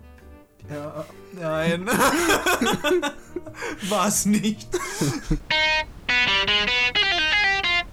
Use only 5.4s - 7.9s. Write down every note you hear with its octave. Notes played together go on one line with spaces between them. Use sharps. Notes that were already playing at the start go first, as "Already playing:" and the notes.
D#4
B3
G3
G#3
B3
G#4
G4
F4
D#4
G#4
G4
F4